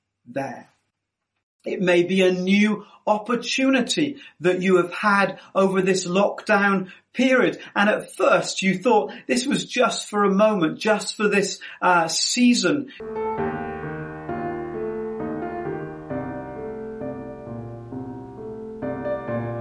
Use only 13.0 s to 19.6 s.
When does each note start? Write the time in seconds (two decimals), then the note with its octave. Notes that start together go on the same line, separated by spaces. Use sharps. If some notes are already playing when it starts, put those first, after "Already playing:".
Already playing: D#2 A3
13.16 A4
13.38 D#2 G4
13.83 D#3
14.29 D#2 F4
14.74 A3
15.20 D#2 D#4
15.42 F4
15.65 D#3 G4
16.10 C2 D5
16.56 A3
17.01 C2 D5
17.46 A#2
17.92 C2
18.37 A3
18.82 C2 D5
19.05 D5
19.28 A#2 D5